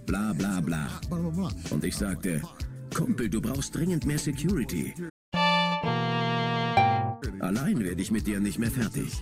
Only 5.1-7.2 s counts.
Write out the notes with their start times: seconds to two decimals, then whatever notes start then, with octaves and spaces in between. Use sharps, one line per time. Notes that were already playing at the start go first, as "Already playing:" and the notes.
5.34 F3 D5 A5
5.83 B2 E3 A#3
6.77 G#2 B2 G5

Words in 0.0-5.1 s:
Bla bla bla. Und ich sagte, Kumpel, du brauchst dringend mehr Security.